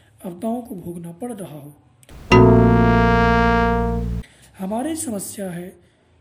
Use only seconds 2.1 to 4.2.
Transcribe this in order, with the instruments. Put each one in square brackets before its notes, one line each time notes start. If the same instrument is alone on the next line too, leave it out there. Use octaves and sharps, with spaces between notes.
[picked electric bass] A#1 [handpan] A#2 A3 [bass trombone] A#3 [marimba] C4 F#4 B5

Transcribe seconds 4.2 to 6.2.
हमारी समस्या है